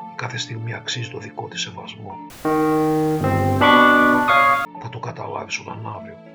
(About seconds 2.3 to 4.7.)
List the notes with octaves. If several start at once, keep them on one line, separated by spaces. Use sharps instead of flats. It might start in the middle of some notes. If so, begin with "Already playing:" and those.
D#3
G1 C4
B2 D4 B5 C#6 D6
C#5 F5 C#6 D#6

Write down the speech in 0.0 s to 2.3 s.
Κάθε στιγμή αξίζει το δικό της σεβασμό.